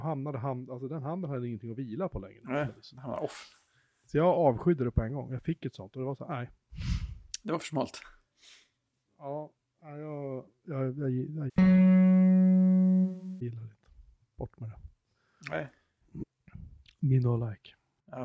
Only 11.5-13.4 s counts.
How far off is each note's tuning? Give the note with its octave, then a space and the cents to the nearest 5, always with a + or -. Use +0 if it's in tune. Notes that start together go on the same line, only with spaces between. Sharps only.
F#3 +5